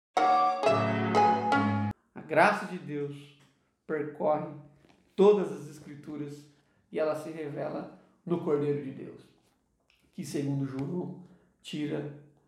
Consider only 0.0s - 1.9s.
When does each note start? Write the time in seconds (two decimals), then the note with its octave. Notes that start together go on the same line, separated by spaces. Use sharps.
0.17 D#3 A#3 C#5 F#5 D6
0.63 A2 C#3 F#3 G#4 E5
1.15 G#4 B4 G#5
1.52 G#2 C#4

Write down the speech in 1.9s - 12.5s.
a graça de Deus percorre todas as Escrituras e ela se revela no Cordeiro de Deus, que, segundo João, tira